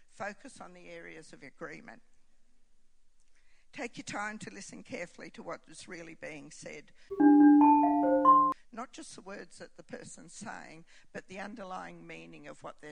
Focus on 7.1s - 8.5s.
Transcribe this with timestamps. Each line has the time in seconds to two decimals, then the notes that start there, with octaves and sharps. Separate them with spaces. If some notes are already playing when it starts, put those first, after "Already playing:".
Already playing: G4
7.20 D4
7.40 D4
7.61 A5
7.83 F5
8.03 C5
8.25 C6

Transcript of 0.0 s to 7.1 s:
Focus on the areas of agreement. Take your time to listen carefully to what is really being said.